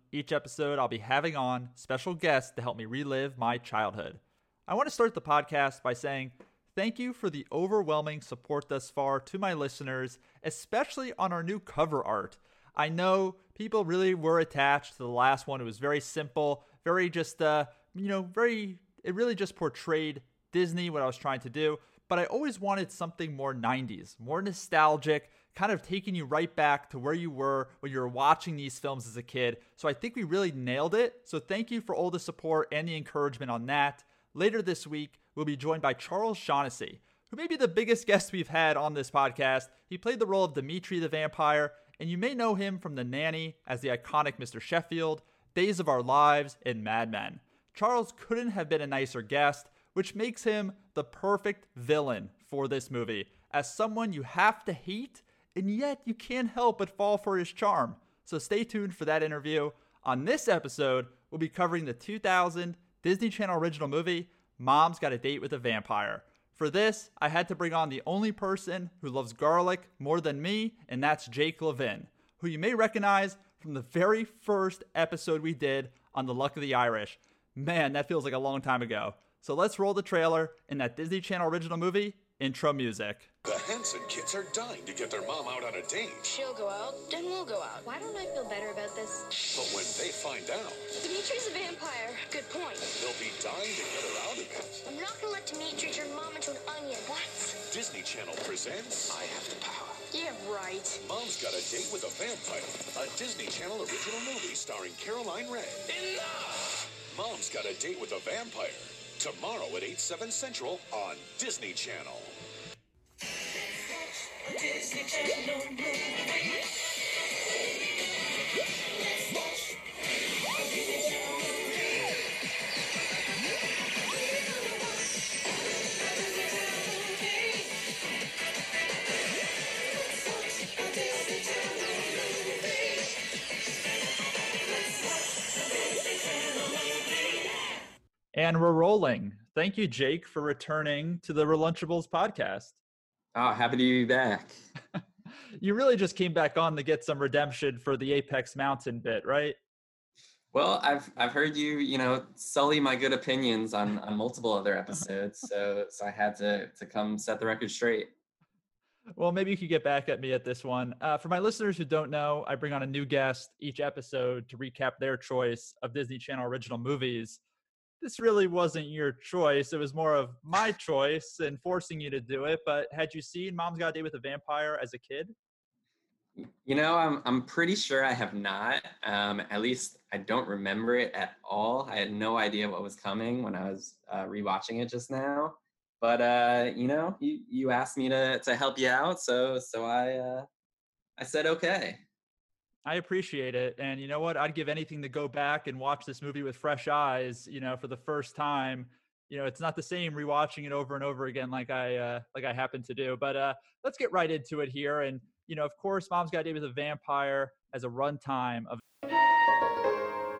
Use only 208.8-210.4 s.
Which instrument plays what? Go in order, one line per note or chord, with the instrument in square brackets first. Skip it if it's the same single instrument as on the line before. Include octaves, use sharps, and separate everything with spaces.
[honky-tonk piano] C#4
[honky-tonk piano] E4 [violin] A#5
[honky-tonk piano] C#5
A#4 C#5
A#4
G#4 C5